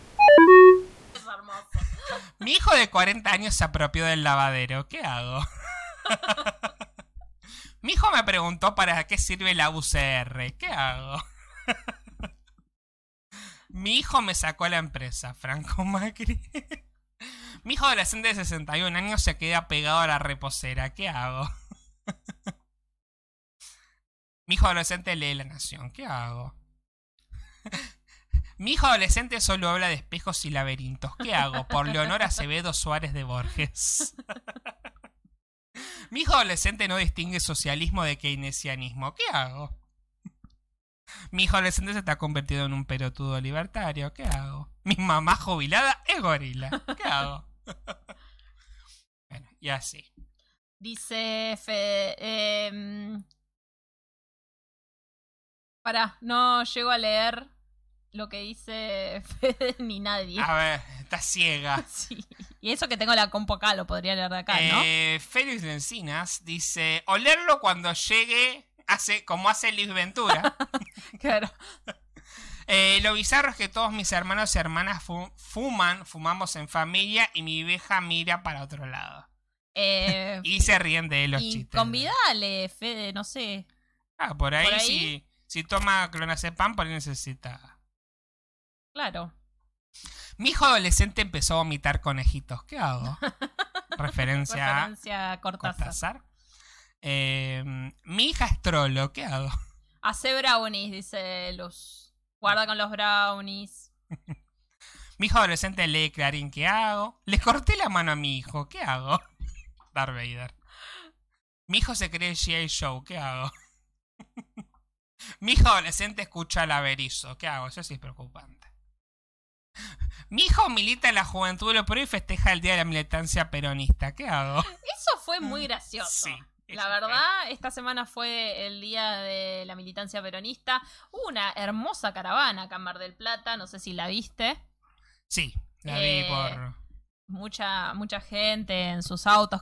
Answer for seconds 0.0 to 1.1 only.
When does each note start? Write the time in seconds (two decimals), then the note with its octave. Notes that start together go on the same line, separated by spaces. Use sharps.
0.19 G#5
0.28 D5
0.38 E4
0.47 F#4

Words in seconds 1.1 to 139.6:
es hermoso. Mi hijo de 40 años se apropió del lavadero. ¿Qué hago? Mi hijo me preguntó para qué sirve la UCR. ¿Qué hago? Mi hijo me sacó a la empresa. Franco Macri. Mi hijo adolescente de 61 años se queda pegado a la reposera. ¿Qué hago? Mi hijo adolescente lee La Nación. ¿Qué hago? Mi hijo adolescente solo habla de espejos y laberintos. ¿Qué hago? Por Leonor Acevedo Suárez de Borges. Mi hijo adolescente no distingue socialismo de keynesianismo. ¿Qué hago? Mi hijo adolescente se está convertido en un pelotudo libertario. ¿Qué hago? Mi mamá jubilada es gorila. ¿Qué hago? bueno, y así. Dice Fede. Eh, pará, no llego a leer lo que dice Fede ni nadie. A ver, está ciega. Sí. Y eso que tengo la compo acá, lo podría leer de acá, ¿no? Eh, Félix de Encinas dice: olerlo cuando llegue, hace como hace Liz Ventura. Claro. Eh, lo bizarro es que todos mis hermanos y hermanas fu- fuman, fumamos en familia y mi vieja mira para otro lado. Eh, Y se ríen de los y chistes. convidale, Fede, no sé. Ah, por ahí, por ahí. Si, si toma clonazepam, por ahí necesita. Claro. Mi hijo adolescente empezó a vomitar conejitos. ¿Qué hago? Referencia a Referencia a Cortázar. Cortázar. Eh, mi hija es trolo. ¿Qué hago? Hace brownies, dice Luz. Guarda con los brownies. Mi hijo adolescente lee Clarín. ¿Qué hago? Le corté la mano a mi hijo. ¿Qué hago? Darth Vader. Mi hijo se cree G.I. Show. ¿Qué hago? Mi hijo adolescente escucha al averizo. ¿Qué hago? Eso sí es preocupante. Mi hijo milita en la juventud de Perú y festeja el día de la militancia peronista. ¿Qué hago? Eso fue muy gracioso. Sí, La verdad, esta semana fue el día de la militancia peronista. Hubo una hermosa caravana acá en Mar del Plata, no sé si la viste. Sí, la Eh, vi por. Mucha, mucha gente en sus autos